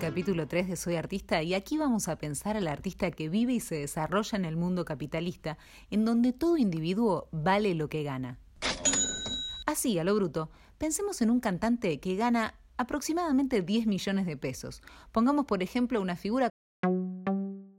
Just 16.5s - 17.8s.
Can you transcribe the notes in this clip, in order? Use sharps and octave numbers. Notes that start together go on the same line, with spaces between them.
F#3
G3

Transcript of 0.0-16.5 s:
capítulo 3 de Soy artista y aquí vamos a pensar al artista que vive y se desarrolla en el mundo capitalista, en donde todo individuo vale lo que gana. Así, a lo bruto, pensemos en un cantante que gana aproximadamente 10 millones de pesos. Pongamos, por ejemplo, una figura